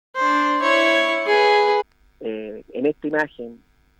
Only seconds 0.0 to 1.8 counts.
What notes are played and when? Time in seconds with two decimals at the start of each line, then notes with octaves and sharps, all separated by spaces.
0.16 D4 C5
0.62 E4 C#5
1.27 G#4 B4